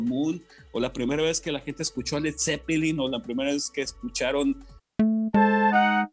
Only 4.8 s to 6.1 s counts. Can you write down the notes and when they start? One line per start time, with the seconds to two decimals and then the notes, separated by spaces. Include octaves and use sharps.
4.99 A3
5.34 G#3 A4 C5 A5
5.72 D#4 F#5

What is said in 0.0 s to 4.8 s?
Moon, o la primera vez que la gente escuchó Led Zeppelin, o la primera vez que escucharon